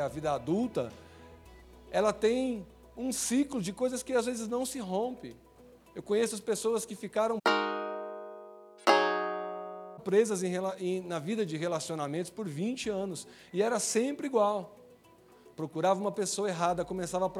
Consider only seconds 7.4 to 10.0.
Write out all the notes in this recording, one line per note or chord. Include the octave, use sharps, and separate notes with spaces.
G#3 D#4 F#4 A#4
F#3 D#4 G#4